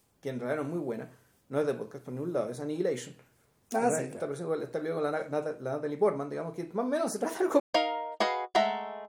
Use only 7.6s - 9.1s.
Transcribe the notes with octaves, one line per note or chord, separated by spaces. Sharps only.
D#4 A#4 F5
F#4 G#4 B4 D#5 F5
G#3 A3 E5 F#5 A#5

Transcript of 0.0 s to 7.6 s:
que en realidad no es muy buena, no es de podcast por ningún lado, es Annihilation. Ah, sí, esta, claro. versión con- la, la Natalie Portman, digamos que más o menos se trata de algo